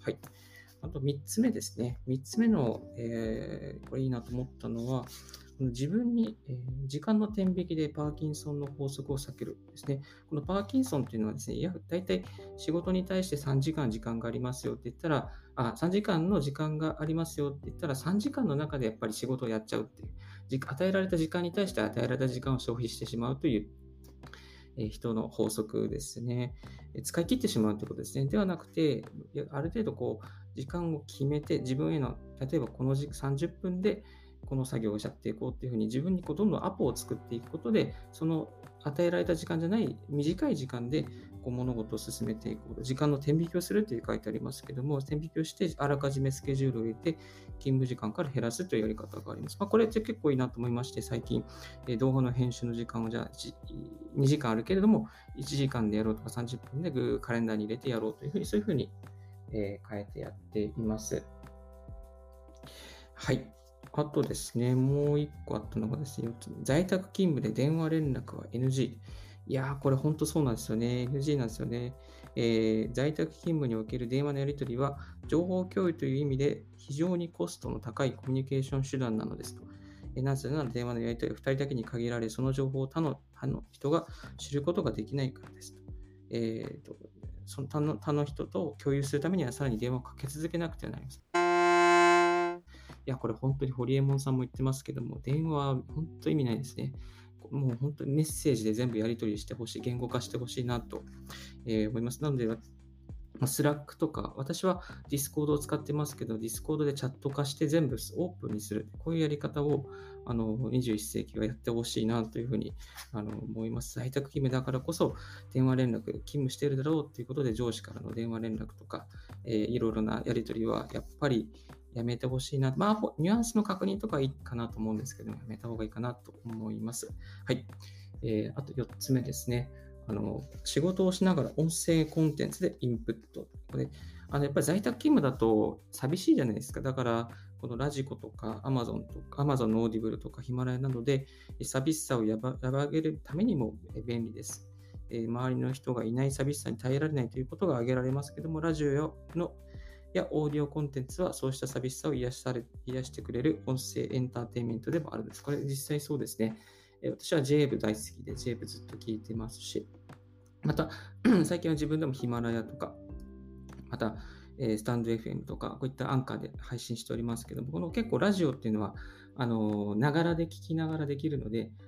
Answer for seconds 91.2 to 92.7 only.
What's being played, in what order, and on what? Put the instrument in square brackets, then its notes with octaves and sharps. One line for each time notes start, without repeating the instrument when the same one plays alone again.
[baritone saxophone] F3